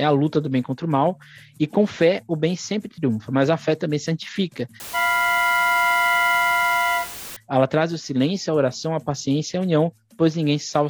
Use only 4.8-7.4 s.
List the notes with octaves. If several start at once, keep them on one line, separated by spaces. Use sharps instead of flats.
F5 B5